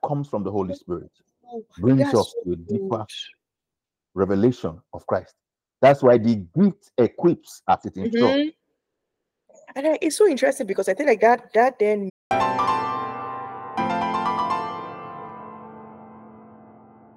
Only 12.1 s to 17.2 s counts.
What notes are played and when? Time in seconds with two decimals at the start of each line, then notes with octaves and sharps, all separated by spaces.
12.31 B2 G3 C4 E5 G5
12.40 A5 C6
12.58 B5 D6
12.67 A5 C6
13.77 A2 F3 C4 G5 B5
13.90 F5 A5
14.01 G5 B5
14.14 A5 C6
14.26 B5 D6
14.38 B5 D6
14.50 A5 C6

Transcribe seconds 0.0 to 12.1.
comes from the Holy Spirit brings that's us to a deeper revelation of Christ. That's why the gift equips as it instructs. Mhm. And I, it's so interesting because I think like that that then